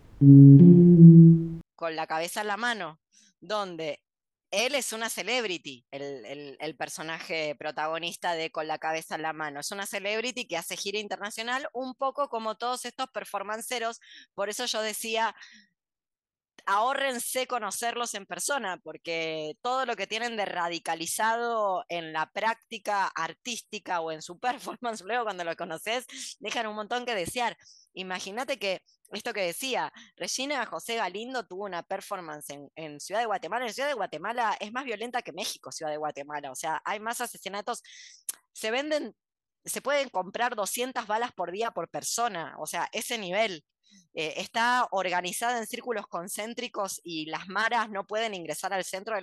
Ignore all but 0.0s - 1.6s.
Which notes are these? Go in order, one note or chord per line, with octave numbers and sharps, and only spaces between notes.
C#3
F3
E3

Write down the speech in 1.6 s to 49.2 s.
con la cabeza en la mano, donde él es una celebrity, el, personaje protagonista de Con la cabeza en la mano. Es una celebrity que hace gira internacional, un poco como todos estos performanceros. Por eso yo decía, ahórrense conocerlos en persona, porque todo lo que tienen de radicalizado en la práctica artística o en su performance, luego cuando lo conoces, dejan un montón que desear. Imagínate que esto que decía, Regina José Galindo tuvo una performance en, Ciudad de Guatemala. En Ciudad de Guatemala es más violenta que México, Ciudad de Guatemala. O sea, hay más asesinatos. Se venden, se pueden comprar 200 balas por día por persona. O sea, ese nivel. Eh, está organizada en círculos concéntricos y las maras no pueden ingresar al centro de